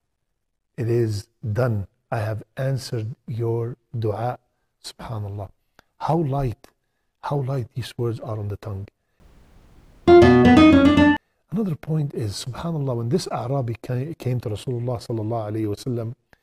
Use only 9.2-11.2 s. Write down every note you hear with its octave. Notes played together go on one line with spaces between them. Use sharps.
F4
B2
B3
D#4
C#4
D4
D4